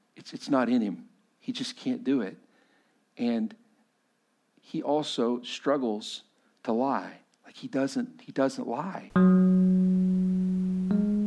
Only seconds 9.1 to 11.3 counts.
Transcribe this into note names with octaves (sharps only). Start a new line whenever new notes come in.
F#3
G#3